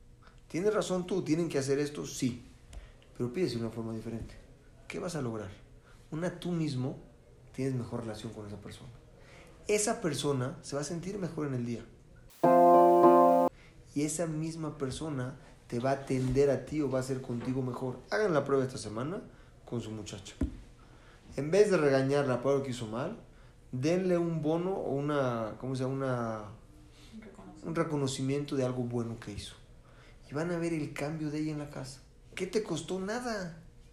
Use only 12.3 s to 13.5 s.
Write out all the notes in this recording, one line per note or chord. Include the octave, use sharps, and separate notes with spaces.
F3 C4 F4 C5
D5
F3 C4 F4 D5